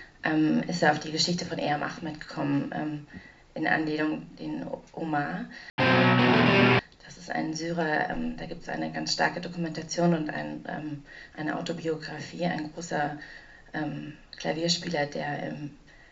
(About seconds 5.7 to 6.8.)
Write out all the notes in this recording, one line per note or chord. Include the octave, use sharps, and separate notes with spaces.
B2 F#3 C4
E2 B2 F#3 B3
A3
G3
B2 G3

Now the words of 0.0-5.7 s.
ähm, ist er auf die Geschichte von Eam Ahmed gekommen, ähm, in Anlehnung den Omar.